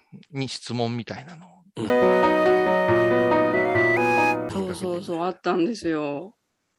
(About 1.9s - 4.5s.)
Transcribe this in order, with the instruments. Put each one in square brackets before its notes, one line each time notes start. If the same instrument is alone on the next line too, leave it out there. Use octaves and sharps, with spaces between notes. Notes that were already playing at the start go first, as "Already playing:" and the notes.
Already playing: [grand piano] B3 F#4 [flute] D#5
[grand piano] F#3
D#4
F#4
F#3
A#2
B3
D#4
[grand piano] F#3 [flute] E5
[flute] F5
[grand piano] A#2 [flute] E5
[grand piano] B3 [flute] G#5
[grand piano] D#4